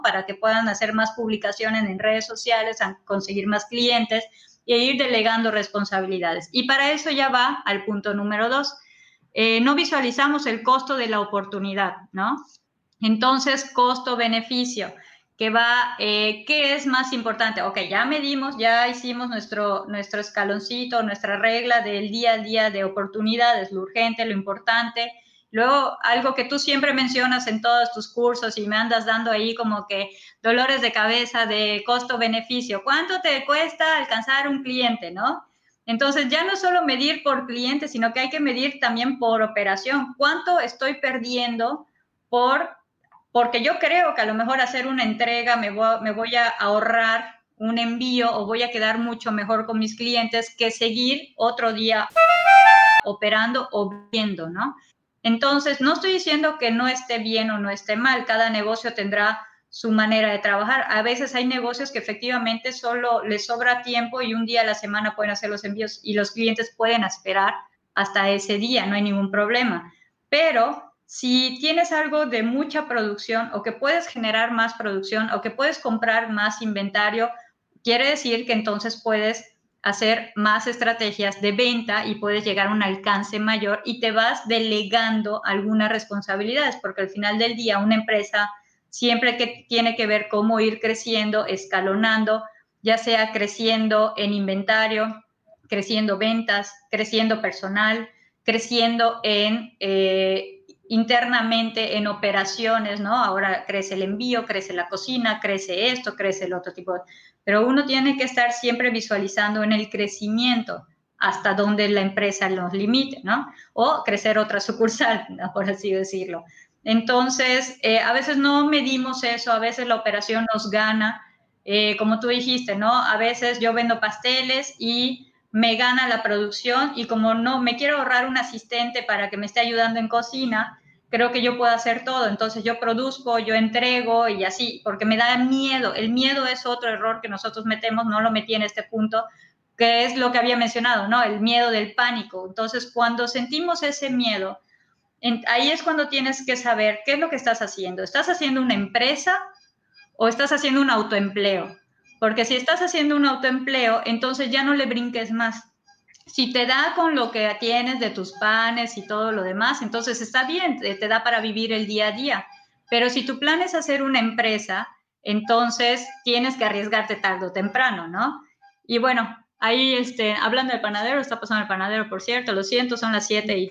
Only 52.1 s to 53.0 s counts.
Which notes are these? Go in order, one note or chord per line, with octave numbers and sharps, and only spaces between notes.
E5
F5
G5
A5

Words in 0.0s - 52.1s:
Para que puedan hacer más publicaciones en redes sociales, conseguir más clientes e ir delegando responsabilidades. Y para eso ya va al punto número dos. Eh, no visualizamos el costo de la oportunidad, ¿no? Entonces, costo-beneficio que va, eh, ¿qué es más importante? Ok, ya medimos, ya hicimos nuestro, nuestro escaloncito, nuestra regla del día a día de oportunidades, lo urgente, lo importante. Luego, algo que tú siempre mencionas en todos tus cursos y me andas dando ahí como que dolores de cabeza de costo-beneficio. ¿Cuánto te cuesta alcanzar un cliente, no? Entonces, ya no solo medir por cliente, sino que hay que medir también por operación. ¿Cuánto estoy perdiendo por porque yo creo que a lo mejor hacer una entrega me voy, a ahorrar un envío o voy a quedar mucho mejor con mis clientes que seguir otro día